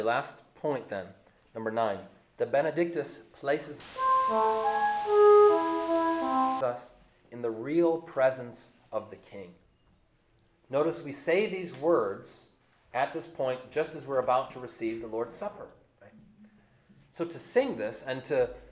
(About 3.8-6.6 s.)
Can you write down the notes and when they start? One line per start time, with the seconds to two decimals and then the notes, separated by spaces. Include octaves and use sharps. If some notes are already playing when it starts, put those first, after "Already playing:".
3.98 C5
4.30 A3
4.65 G#5
5.07 G#4
5.49 E4
5.88 E4
6.21 C4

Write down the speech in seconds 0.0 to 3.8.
last point then, number nine. The Benedictus places